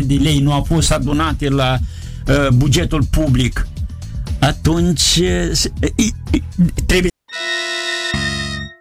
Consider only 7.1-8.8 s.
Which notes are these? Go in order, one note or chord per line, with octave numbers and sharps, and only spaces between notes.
F4 B4 E5 A#6
C#2 F#2 D#5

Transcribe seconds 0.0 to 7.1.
de lei nu au fost adunate la bugetul public atunci trebuie